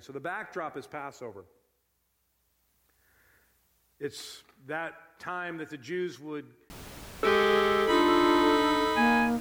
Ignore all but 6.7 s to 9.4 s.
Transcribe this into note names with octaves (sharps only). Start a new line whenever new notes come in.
G#3 G4 A4
D4 D#4 F4 B5
A#3 G#5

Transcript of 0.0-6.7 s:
So the backdrop is Passover. It's that time that the Jews would